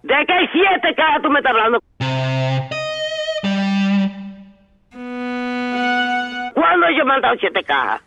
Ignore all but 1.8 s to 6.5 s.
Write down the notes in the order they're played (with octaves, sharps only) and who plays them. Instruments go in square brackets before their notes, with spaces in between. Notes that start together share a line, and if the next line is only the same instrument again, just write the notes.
[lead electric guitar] C3
D#5
G3
[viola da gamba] B3
[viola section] F#5